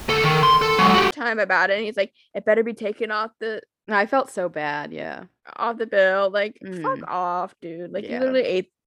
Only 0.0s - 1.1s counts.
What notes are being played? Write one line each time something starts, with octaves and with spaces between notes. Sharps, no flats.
D2 A4
D#3
C6
A4
F#3 G#3
F#4 G4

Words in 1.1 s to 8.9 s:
time about it. And he's like, It better be taken off the I felt so bad, yeah. off the bill. Like, Mhm. fuck off, dude. Like Yeah. you literally ate